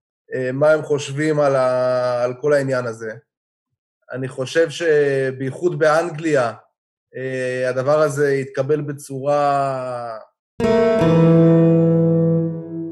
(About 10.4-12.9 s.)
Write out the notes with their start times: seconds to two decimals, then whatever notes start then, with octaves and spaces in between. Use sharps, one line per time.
10.60 A3 A#3
10.99 G#2 E3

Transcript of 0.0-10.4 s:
uh, מה הם חושבים על, ה, על כל העניין הזה. אני חושב שבייחוד באנגליה, הדבר הזה התקבל בצורה